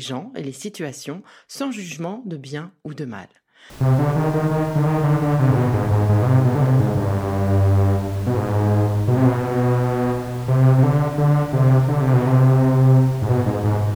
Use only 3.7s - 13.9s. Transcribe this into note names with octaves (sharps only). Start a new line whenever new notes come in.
C3
D3
D#3
D#3
D#3
D3
D#3
D3
D3
C3
G#2
B2
G#2
G#2
G#2
B2
C3
B2
D3
C3
G#2
G2
B2
G#2
B2
C3
B2
C3
C3
D3
D3
C3
D3
C3
B2
C3
G#2
B2
G#2
G#2